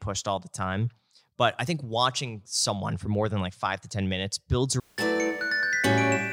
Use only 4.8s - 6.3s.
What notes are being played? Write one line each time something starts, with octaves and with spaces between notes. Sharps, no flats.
F#3 A3 E4 B4 D5 A6
C#7
F#6
A6
G6
B6
A2 G3 C#4 F#4 C#7
D7
E7